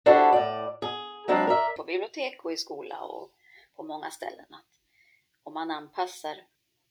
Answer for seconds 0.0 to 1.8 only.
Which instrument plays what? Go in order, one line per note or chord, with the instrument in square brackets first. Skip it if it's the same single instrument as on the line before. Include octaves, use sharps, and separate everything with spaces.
[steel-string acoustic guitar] D4 E4 F#4 G4 A4 C5
A2 D5
G#4
F#3 G#3 C4 D4 E4
A#4 D5 E5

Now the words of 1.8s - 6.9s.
på bibliotek och i skola och på många ställen. Att om man anpassar